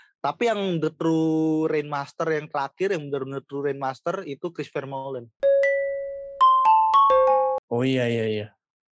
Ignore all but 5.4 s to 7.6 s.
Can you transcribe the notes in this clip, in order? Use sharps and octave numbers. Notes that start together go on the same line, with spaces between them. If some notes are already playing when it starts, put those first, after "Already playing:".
C#5
B6
C6
A5
C#6
C5
G#5